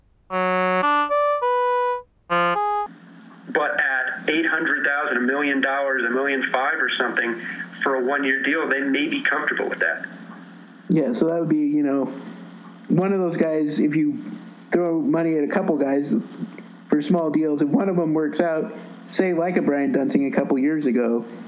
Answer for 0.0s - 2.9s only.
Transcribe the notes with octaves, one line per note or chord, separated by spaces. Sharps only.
F#3
D4
D5
B4
F3
G#4